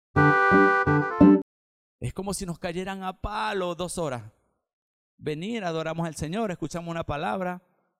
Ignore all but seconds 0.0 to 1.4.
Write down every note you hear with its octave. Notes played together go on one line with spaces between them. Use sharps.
D3 G4 B4
G3 D4
D3 G4 B4
G4
F4 A4
G3 D4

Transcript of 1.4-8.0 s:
Es como si nos cayeran a palo dos horas. venir, adoramos al Señor, escuchamos una palabra